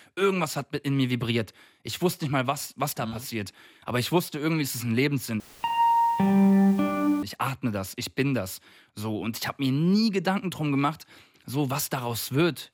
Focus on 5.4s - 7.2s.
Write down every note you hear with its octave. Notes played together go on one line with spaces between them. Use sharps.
A#5
G3
D4